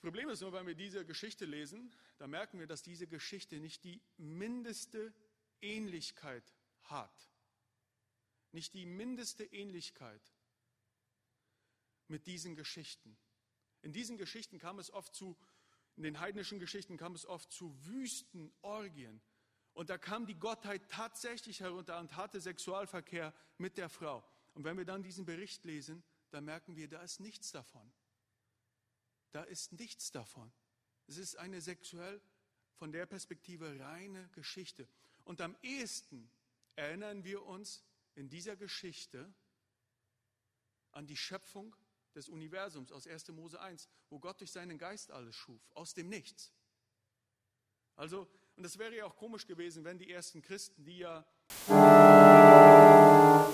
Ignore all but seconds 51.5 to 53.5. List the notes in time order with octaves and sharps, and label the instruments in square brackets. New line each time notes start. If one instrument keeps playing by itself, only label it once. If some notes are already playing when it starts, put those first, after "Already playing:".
[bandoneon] D3 D#3 D4 [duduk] G3 [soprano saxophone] G#4 [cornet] E5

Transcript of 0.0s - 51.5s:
Problem ist nur, wenn wir diese Geschichte lesen, da merken wir, dass diese Geschichte nicht die mindeste Ähnlichkeit hat. Nicht die mindeste Ähnlichkeit mit diesen Geschichten. In diesen Geschichten kam es oft zu, in den heidnischen Geschichten kam es oft zu Wüstenorgien. Und da kam die Gottheit tatsächlich herunter und hatte Sexualverkehr mit der Frau. Und wenn wir dann diesen Bericht lesen, dann merken wir, da ist nichts davon. Da ist nichts davon. Es ist eine sexuell von der Perspektive reine Geschichte. Und am ehesten erinnern wir uns in dieser Geschichte an die Schöpfung des Universums aus 1. Mose 1, wo Gott durch seinen Geist alles schuf, aus dem Nichts. Also, und es wäre ja auch komisch gewesen, wenn die ersten Christen, die ja